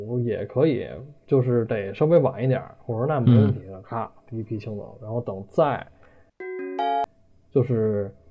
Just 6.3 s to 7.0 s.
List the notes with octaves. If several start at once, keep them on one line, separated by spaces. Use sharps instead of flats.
F#4
C#4
A4 F5 G#5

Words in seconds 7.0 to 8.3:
就是